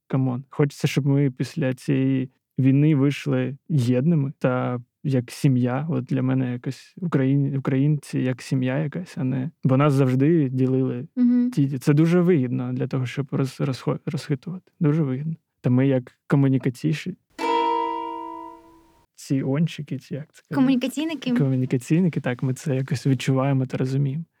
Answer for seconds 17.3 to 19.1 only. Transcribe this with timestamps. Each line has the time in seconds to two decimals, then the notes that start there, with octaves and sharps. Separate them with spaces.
17.39 E4 A4 A#4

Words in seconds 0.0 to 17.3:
Come on. Хочеться, щоб ми після цієї війни вийшли єдними та як сім'я. От для мене якось Україн, українці як сім'я якась, а не бо нас завжди ділили. Угу. Ті це дуже вигідно для того, щоб роз, розход, розхитувати. Дуже вигідно. Та ми як комунікаційші.